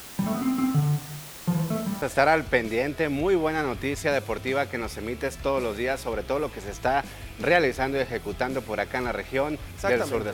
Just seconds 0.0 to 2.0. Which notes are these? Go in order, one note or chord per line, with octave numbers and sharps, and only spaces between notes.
G3
A3
B3
C4
C4
D3
F3
E3
A3
G3